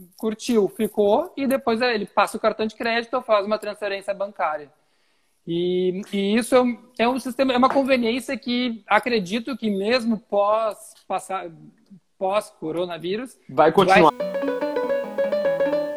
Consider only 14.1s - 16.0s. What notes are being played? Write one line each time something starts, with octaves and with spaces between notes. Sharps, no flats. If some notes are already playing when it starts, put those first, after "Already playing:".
Already playing: B3
F#3 D5
C#5
C#4
B4
D4 D5
B4
B3
C#5
G#3
C#5
G#3
D5
E3 C#5
C#5
D4
D5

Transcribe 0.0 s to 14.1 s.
curtiu, ficou, e depois ele passa o cartão de crédito ou faz uma transferência bancária. E, e isso é um, é um, sistema, é uma conveniência que acredito que mesmo pós passar pós coronavírus vai continuar.